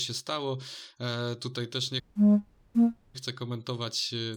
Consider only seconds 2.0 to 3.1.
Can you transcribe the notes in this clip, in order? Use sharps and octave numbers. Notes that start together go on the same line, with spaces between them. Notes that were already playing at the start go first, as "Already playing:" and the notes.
G#3
A#3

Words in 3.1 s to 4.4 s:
chcę komentować e,